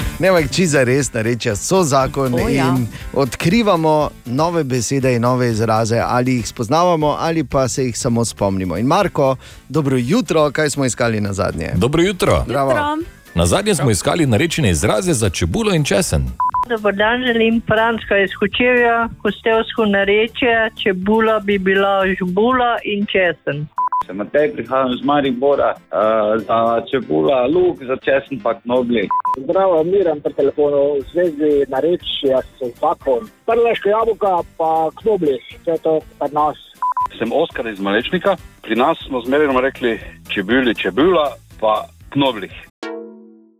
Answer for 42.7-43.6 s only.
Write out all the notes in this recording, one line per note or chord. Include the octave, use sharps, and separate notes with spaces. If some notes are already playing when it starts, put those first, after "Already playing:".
A3 E4 F#4 A#4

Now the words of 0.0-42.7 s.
ne, ampak čiza res reče, so zakon O, oh, ja. in odkrivamo nove besede in nove izraze, ali jih spoznavamo, ali pa se jih samo spomnimo. In Marko, dobro jutro, kaj smo iskali na zadnje? Dobro jutro. Zdravo. Na zadnje smo iskali narečene izraze za čebulo in česen. Dobar dan, želim Frančka iz Kučevja, kostevsko narečje, čebula bi bila žbula in česen. Sem Matej, prihajam iz Maribora, uh, za čebula, luk, za česen pa knobli. Zdravo, miram pri telefonu, v zvezi narečja so zakon. Prleška jabolka pa knobli, vse to pri nas. Sem Oskar iz Malečnika. Pri nas smo zmerno rekli čebuli, čebula, pa knoblih,